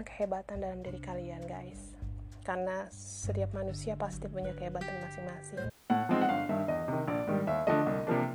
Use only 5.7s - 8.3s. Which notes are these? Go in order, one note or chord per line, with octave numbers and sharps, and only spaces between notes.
A2 F#5
F3 G#3 C4 D#4
F#5
G1 F5
G2 D#3 E5
E2 D#5
C3 D#3
A#1 D5
G#2 D#3 G3
D#2 E5
D3 F3 A3 D#5
C2
C3 F3 A#3 D4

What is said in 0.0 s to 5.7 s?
kehebatan dalam diri kalian, guys. Karena setiap manusia pasti punya kehebatan masing-masing